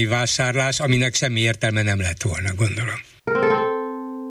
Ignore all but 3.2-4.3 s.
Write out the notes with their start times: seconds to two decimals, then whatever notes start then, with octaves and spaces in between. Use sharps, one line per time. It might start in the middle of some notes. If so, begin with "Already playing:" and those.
3.27 A#4
3.35 C4
3.43 A4
3.50 C4
3.58 A4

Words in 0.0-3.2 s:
vásárlás, aminek semmi értelme nem lett volna, gondolom.